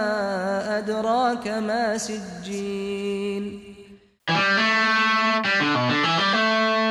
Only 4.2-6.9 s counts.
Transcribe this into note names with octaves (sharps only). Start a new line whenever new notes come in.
E3
G3
A3
G3
D3
B2
D3
E3
G3
A3